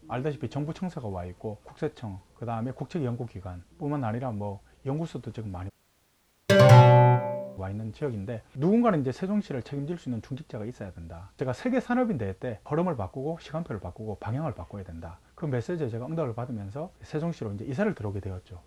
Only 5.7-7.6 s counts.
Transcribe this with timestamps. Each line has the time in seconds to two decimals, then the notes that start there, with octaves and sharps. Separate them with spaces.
6.50 G3
6.59 C3
6.69 B2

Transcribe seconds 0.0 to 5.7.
알다시피 정부 청사가 와 있고 국세청, 그 다음에 국책연구기관 뿐만 아니라 뭐 연구소도 지금 많이